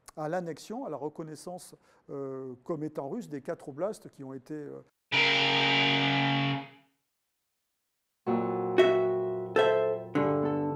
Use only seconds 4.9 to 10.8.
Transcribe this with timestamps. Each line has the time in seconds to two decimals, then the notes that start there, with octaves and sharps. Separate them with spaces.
5.12 C#3 A#4
8.26 F2 A#2 F#3
8.78 F#4 E5
9.56 A4 C5 E5
10.15 G2 D3 G#4
10.42 B3 A4